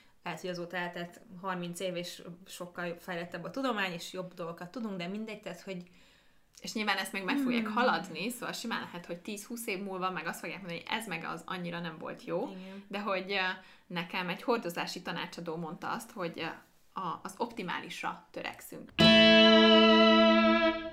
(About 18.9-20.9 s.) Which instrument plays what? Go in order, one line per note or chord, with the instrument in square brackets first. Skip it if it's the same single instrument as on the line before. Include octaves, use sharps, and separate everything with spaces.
[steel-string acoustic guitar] A3 A4 [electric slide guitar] E4